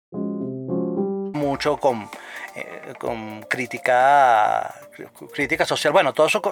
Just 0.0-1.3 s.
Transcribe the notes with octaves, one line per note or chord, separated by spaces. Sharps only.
F3 G#3 C#4 F#4
C3
F3 G#3 C#4 F#4
G3